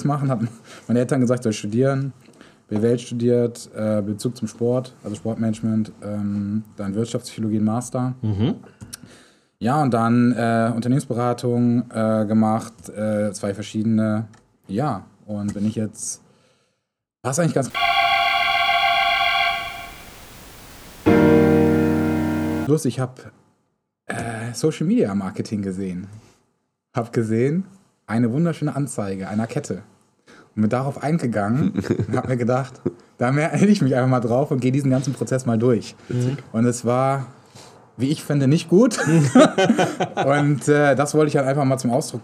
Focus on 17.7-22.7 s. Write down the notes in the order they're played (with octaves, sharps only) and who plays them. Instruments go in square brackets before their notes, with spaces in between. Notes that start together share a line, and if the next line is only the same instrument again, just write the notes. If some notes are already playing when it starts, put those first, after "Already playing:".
[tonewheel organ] F5 G5 C#6
[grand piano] F#2 D#3 G3 A#3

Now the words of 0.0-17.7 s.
machen. Hab meine Eltern gesagt, soll ich studieren. BWL studiert, äh, Bezug zum Sport, also Sportmanagement, ähm, dann Wirtschaftspsychologie Master. Ja, und dann äh, Unternehmensberatung äh, gemacht, äh, zwei verschiedene. Ja, und bin ich jetzt, war es eigentlich ganz